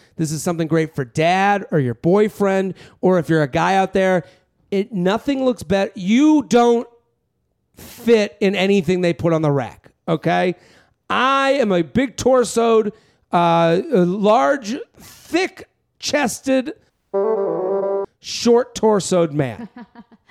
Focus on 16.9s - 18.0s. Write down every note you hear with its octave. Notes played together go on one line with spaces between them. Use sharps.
G3
A3
G3
E3
F#3
G3
G3